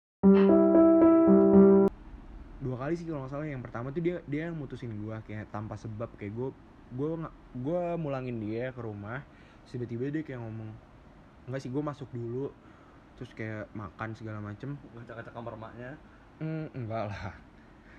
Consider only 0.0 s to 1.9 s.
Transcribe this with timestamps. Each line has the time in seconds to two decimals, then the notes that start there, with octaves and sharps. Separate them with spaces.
0.23 G3
0.49 E4
0.75 E4
1.01 E4
1.27 G3
1.53 G3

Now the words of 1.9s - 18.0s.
dua kali sih kalau nggak salah. Yang pertama tuh dia dia yang mutusin gue kayak tanpa sebab. Kayak gue gue nggak gue mulangin dia ke rumah. Tiba-tiba dia kayak ngomong enggak sih gue masuk dulu. Terus kayak makan segala macem. Ngacak-ngacak kamar maknya. Hmm, enggak lah.